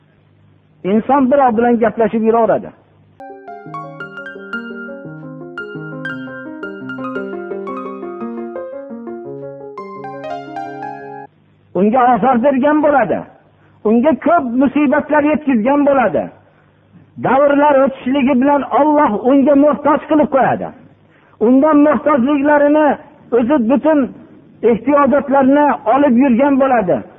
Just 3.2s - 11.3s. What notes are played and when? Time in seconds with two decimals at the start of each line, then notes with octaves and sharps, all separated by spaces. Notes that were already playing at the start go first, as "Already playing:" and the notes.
Already playing: C#4 G5
3.30 G4
3.47 G#3 F5
3.66 D#3
3.74 C#6
3.83 C#4
4.00 G3 F6
4.17 C#4 F6
4.26 G6
4.35 G3
4.53 A#3 F6
4.70 G3
4.88 C#4
5.05 D#3
5.23 C4
5.41 F4
5.58 G#3 F6
5.75 D#3
5.92 C4
6.05 G6
6.10 C3 F6
6.27 C4
6.45 D#4
6.62 G3 F6
6.80 C3
6.89 F6
6.98 C4
7.04 D#6
7.15 G3 F6
7.33 F4
7.51 G3
7.67 C4 C#6
7.77 D#6
7.85 G3 C#6
8.02 F4
8.21 A#3 D#6
8.37 F4
8.56 C5
8.72 C#4
8.90 A#3
9.07 F4
9.25 C#3
9.42 C#4
9.60 G#4
9.78 G3 C6
9.95 C#3
10.04 G5
10.13 C#4
10.24 D#5
10.30 C#3 F5
10.47 D#4
10.56 G5
10.65 C#3
10.82 G#3 G#5
11.00 C#3